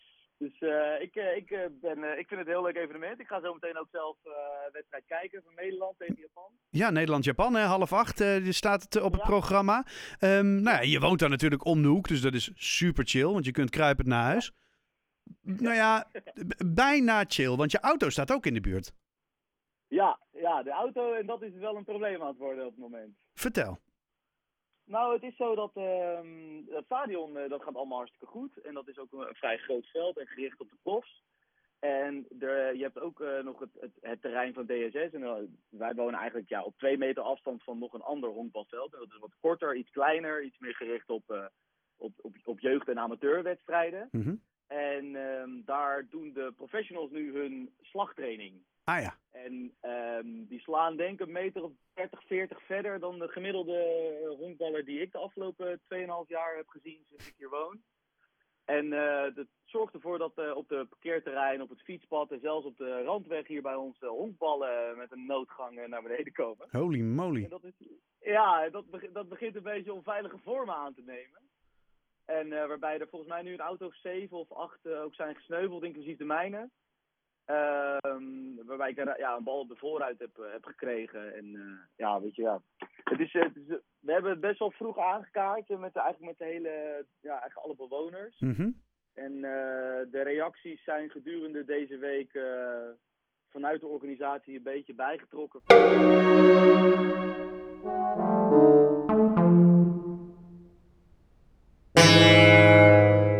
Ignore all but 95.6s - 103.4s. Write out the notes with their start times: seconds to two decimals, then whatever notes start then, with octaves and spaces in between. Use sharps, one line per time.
95.70 F#3 D#4 G4 A#4 C#5 F5
97.84 G#3 F#4
98.16 F3 G3 A3
98.51 D3 D#4
99.09 A3
99.37 F3
101.97 G#2 E3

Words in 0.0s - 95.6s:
Dus uh, ik, uh, ik, uh, ben, ik vind het een heel leuk evenement. Ik ga zo meteen ook zelf wedstrijd kijken van Nederland tegen Japan. Ja, Nederland-Japan, half acht staat het op het ja. programma. Um, nou ja, je woont daar natuurlijk om de hoek, dus dat is super chill, want je kunt kruipend naar huis. Nou ja, bijna chill, want je auto staat ook in de buurt. Ja, ja, de auto, en dat is wel een probleem aan het worden op het moment. Vertel. Nou, het is zo dat het stadion, uh, dat gaat allemaal hartstikke goed. En dat is ook een, vrij groot veld en gericht op de profs. En er, je hebt ook uh, nog het, het, het, terrein van DSS. En uh, wij wonen eigenlijk ja, op twee meter afstand van nog een ander honkbalveld. En dat is wat korter, iets kleiner, iets meer gericht op, uh, op, op, op jeugd- en amateurwedstrijden. Mm -hmm. En ehm, daar doen de professionals nu hun slagtraining. Ah ja. En um, die slaan denk ik een meter of 30, 40 verder dan de gemiddelde honkballer die ik de afgelopen 2,5 jaar heb gezien sinds ik hier woon. En uh, dat zorgt ervoor dat uh, op de parkeerterrein, op het fietspad en zelfs op de randweg hier bij ons uh, honkballen met een noodgang naar beneden komen. Holy moly. En dat is, ja, dat, dat begint een beetje onveilige vormen aan te nemen. En waarbij er volgens mij nu een auto of 7 of 8 ook zijn gesneuveld, inclusief de mijne. Um, waarbij ik er, ja, een bal op de vooruit heb, heb gekregen. En uh, ja, weet je, ja. Het is, het is, we hebben het best wel vroeg aangekaart met de, eigenlijk met de hele, ja, eigenlijk alle bewoners. Mm -hmm. En uh, de reacties zijn gedurende deze week uh, vanuit de organisatie een beetje bijgetrokken.